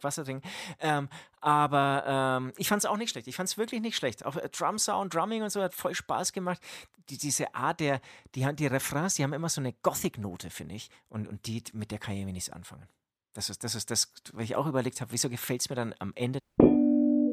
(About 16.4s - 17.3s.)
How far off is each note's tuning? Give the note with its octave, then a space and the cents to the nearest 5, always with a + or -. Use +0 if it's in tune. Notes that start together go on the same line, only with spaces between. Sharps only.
B3 +0 D4 +15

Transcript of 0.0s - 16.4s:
Wasser trinken. Ähm, aber ähm, ich fand es auch nicht schlecht. Ich fand es wirklich nicht schlecht. Auch äh, Drum Sound, Drumming und so hat voll Spaß gemacht. Die, diese Art der, die haben die Refrains, die haben immer so eine Gothic-Note, finde ich. Und, und die, mit der kann ich irgendwie nichts anfangen. Das ist, das ist das, weil ich auch überlegt habe, wieso gefällt es mir dann am Ende